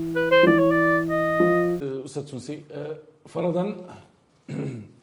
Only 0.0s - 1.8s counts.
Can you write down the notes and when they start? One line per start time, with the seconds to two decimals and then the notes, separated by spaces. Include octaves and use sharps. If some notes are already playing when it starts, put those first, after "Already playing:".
Already playing: E3
0.16 B4
0.31 C5
0.43 F3
0.46 E3 D5
0.59 C#5
0.71 D5
1.09 D#5
1.40 F3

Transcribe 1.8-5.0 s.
أستاذ تونسي. آه، فرضا